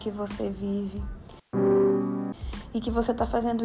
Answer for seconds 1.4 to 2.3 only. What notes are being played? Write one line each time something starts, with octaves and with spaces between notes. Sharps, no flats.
B2 G3 C#4 G4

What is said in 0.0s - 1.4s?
que você vive